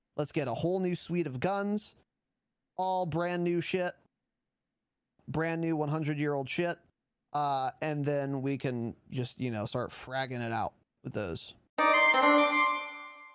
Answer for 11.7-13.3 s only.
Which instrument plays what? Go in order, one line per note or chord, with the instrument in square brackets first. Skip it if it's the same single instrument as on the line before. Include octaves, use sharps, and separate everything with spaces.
[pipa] D#4 [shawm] D5
[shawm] C6
C6
[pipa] C4
[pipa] D4 [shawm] C6
[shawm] D6
C6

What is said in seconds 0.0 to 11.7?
Let's get a whole new suite of guns, all brand new shit, brand new 100 year old shit, uh, and then we can just you know start fragging it out with those.